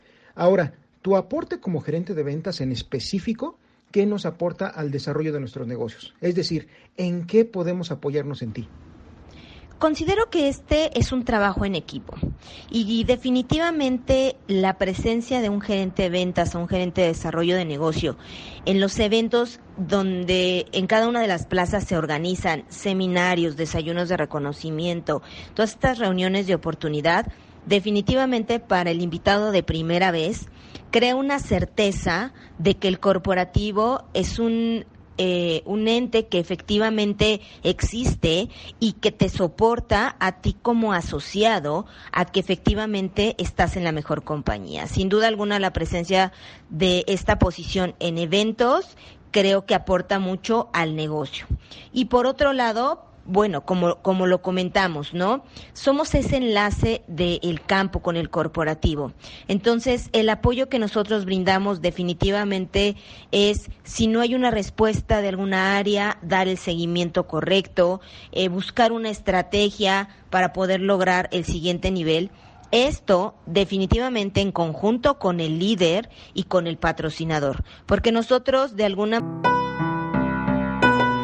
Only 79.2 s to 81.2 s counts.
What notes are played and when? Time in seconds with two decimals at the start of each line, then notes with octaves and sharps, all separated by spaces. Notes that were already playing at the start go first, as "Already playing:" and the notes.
Already playing: C3 E3
79.44 C2 B4
79.79 E3
80.14 C2
80.48 C2
80.82 B2 B4
81.00 B4